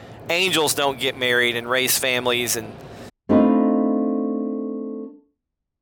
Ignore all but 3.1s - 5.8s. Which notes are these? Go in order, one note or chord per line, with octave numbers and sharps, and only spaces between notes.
A3 C4 D4 D#4 F4 B4